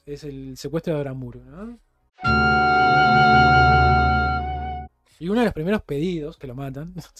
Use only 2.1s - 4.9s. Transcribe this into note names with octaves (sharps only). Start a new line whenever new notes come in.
D2 C3 F#5 F6